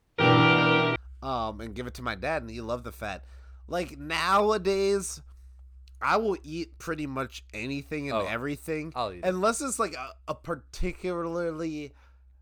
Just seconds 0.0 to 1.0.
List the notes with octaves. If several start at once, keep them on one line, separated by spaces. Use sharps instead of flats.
B2 E3 D4 G4 A#4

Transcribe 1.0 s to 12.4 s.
um and give it to my dad and he loved the fat. Like nowadays I will eat pretty much anything and Oh, everything I'll eat it. unless it's like a, a particularly